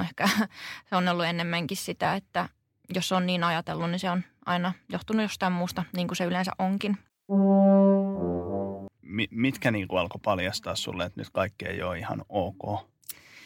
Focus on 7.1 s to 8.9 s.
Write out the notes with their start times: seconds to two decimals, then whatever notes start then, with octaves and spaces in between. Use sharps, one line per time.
7.30 G3
8.15 F2
8.47 G2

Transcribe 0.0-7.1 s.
ehkä se on ollut enemmänkin sitä, että jos on niin ajatellut, niin se on aina johtunut jostain muusta, niin kuin se yleensä onkin.